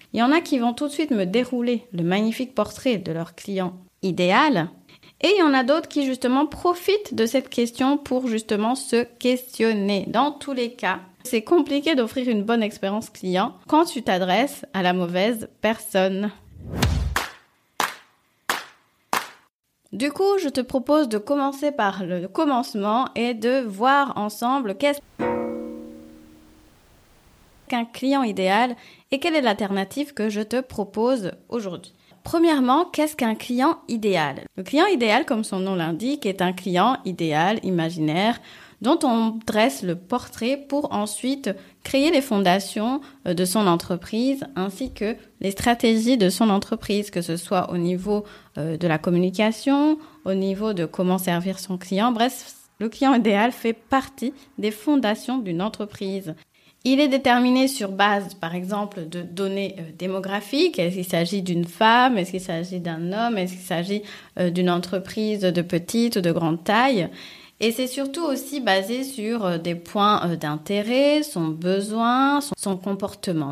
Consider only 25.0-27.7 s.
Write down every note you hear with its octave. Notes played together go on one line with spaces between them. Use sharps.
A#3 D#4 F4 B4 C#5 A#5